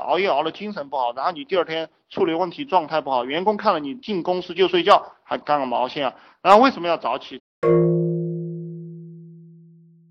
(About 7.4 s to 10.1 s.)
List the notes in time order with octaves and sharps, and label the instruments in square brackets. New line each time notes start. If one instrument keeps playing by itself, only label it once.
[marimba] E3 F4 A#4 C5 D5 C#6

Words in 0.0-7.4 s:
熬夜熬了精神不好，然后你第二天处理问题状态不好，员工看了你进公司就睡觉，还干个毛线啊？然后为什么要早起？